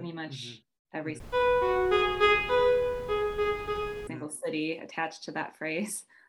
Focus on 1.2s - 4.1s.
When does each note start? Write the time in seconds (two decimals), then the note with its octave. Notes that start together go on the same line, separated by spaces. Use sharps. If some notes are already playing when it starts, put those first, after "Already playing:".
1.33 B4
1.62 F#4
1.91 G#4
2.21 G#4
2.50 B4
3.09 G#4
3.38 G#4
3.68 G#4